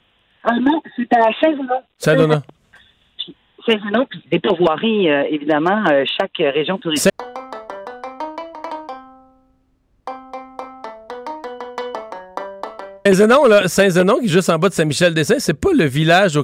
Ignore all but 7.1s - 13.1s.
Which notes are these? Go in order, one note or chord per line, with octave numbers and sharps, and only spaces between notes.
B3
C4
A3
G3
B3
C4
D#4
E4
D#4
E4
D#4
C4
C4
C4
C4
A3
B3
D#4
B3
B3
B3
A3
F#3
G3
A3
G3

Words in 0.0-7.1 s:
Ah non, c'est à Saint-Zenon. Saint-Donat. Saint-Zenon, puis des pourvoiries, euh, évidemment, euh, chaque euh, région touristique.